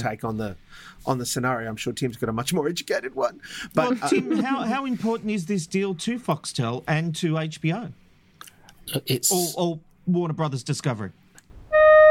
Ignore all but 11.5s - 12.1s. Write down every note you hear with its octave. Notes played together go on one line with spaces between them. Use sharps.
D#5